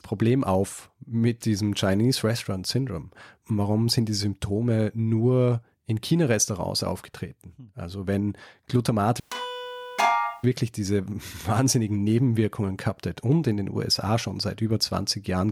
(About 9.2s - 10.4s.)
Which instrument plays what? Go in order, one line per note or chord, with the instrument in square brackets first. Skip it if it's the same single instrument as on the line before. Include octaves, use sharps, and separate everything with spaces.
[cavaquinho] B4
F5 G#5 A#5 D6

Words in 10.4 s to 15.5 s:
wirklich diese wahnsinnigen Nebenwirkungen gehabt hat und in den USA schon seit über 20 Jahren